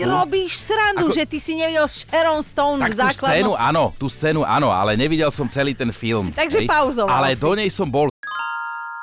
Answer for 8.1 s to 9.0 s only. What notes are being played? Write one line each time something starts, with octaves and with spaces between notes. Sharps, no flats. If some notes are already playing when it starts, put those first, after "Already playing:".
A#5 C6 D#6 F6 G#6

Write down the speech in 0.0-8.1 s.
robíš srandu, Ako- že ty si nevidel Sharon Stone Tak v tú scénu základnom... áno, tú scénu áno, ale nevidel som celý ten film. Takže hej. pauzoval Ale si. do nej som bol